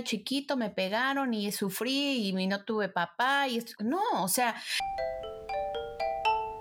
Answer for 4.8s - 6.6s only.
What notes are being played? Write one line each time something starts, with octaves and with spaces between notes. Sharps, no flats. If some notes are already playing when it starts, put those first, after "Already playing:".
Already playing: G5
C5 E5
A4
D5 G5
A#4
E5 G5
A4 A5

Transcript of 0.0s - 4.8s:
chiquito me pegaron y sufrí y no tuve papá y esto. No, o sea,